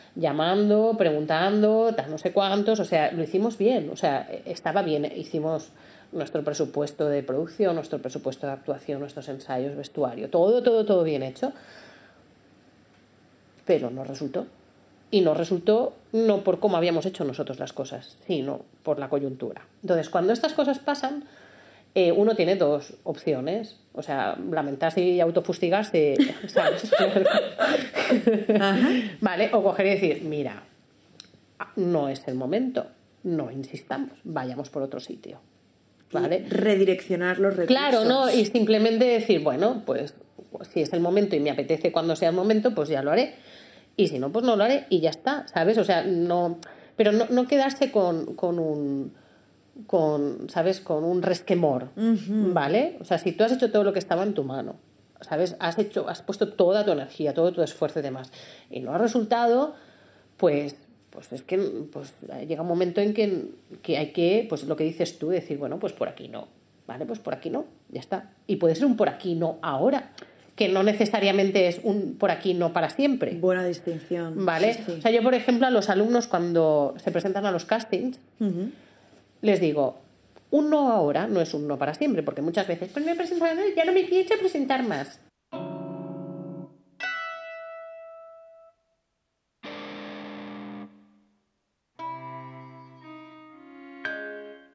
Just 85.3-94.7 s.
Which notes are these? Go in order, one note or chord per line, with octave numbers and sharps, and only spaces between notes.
D3 F3 F#3 C#4 D#4 E4
E5 F#5
G#3 D4 A#4 C5 D5
C3 E4
D#4
C#4 F4
G#3 G6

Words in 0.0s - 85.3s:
llamando, preguntando, tal, no sé cuántos, o sea, lo hicimos bien, o sea, estaba bien, hicimos nuestro presupuesto de producción, nuestro presupuesto de actuación, nuestros ensayos, vestuario, todo, todo, todo bien hecho, pero no resultó. Y no resultó no por cómo habíamos hecho nosotros las cosas, sino por la coyuntura. Entonces, cuando estas cosas pasan, eh, uno tiene dos opciones. O sea, lamentarse y autofustigarse, ¿sabes? vale, o coger y decir, mira, no es el momento, no insistamos, vayamos por otro sitio. ¿Vale? Redireccionar los recursos. Claro, ¿no? Y simplemente decir, bueno, pues, pues si es el momento y me apetece cuando sea el momento, pues ya lo haré. Y si no, pues no lo haré y ya está, ¿sabes? O sea, no. Pero no, no quedarse con, con un. Con, ¿sabes? Con un resquemor, ¿vale? O sea, si tú has hecho todo lo que estaba en tu mano, ¿sabes? Has hecho, has puesto toda tu energía, todo tu esfuerzo y demás, y no ha resultado, pues pues es que pues llega un momento en que, que hay que, pues lo que dices tú, decir, bueno, pues por aquí no, ¿vale? Pues por aquí no, ya está. Y puede ser un por aquí no ahora, que no necesariamente es un por aquí no para siempre, Buena distinción. ¿vale? Sí, sí. O sea, yo, por ejemplo, a los alumnos cuando se presentan a los castings. Les digo, un no ahora no es un no para siempre, porque muchas veces, pues me he presentado, ya no me pienso presentar más.